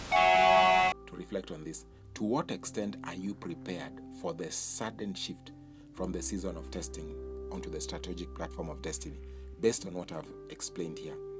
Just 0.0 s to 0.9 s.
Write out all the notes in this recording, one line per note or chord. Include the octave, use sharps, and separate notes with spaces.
C#5 E5 F#5 G#5 C#6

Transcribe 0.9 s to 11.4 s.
to reflect on this, to what extent are you prepared for the sudden shift from the season of testing onto the strategic platform of destiny? Based on what I've explained here,